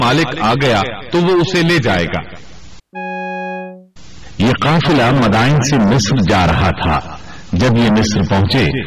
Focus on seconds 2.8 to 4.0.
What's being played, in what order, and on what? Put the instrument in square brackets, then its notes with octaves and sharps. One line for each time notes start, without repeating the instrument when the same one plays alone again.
[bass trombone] F#3 [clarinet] G#5